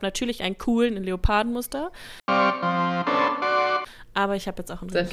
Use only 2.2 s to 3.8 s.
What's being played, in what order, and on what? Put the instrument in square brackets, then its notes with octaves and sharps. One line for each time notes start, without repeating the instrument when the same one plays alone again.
[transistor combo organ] G3 C4 D5 F5 C#6
F3 C4
B3 C#4 D4 A4 C5
F#4 D5 C6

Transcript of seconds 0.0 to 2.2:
Natürlich einen coolen in Leopardenmuster,